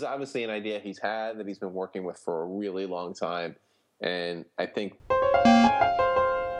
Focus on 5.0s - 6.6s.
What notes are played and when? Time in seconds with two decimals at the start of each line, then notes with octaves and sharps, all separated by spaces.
5.10 C5
5.22 C#5
5.34 F5
5.45 A#3 G5
5.64 G#5
5.81 F5
5.99 C5
6.16 C5